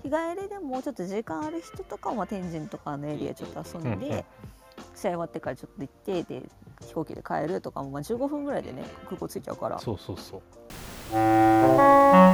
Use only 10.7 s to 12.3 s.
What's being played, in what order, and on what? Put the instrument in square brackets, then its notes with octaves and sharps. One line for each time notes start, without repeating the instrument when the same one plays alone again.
[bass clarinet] A2
[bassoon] C3
C#4
[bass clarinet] F#3